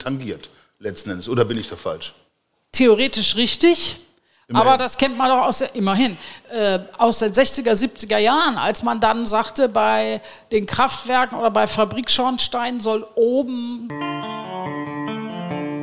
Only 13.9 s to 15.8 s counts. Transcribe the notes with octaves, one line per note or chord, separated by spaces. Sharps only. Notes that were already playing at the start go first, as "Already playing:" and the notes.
Already playing: D3
F4
A3
F#3
D3
D3
A3
F3
D3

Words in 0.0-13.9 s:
tangiert, letzten Endes. Oder bin ich da falsch? Theoretisch richtig. Immerhin. Aber das kennt man doch aus der, immerhin, äh, aus den 60er, 70er Jahren, als man dann sagte, bei den Kraftwerken oder bei Fabrikschornsteinen soll oben,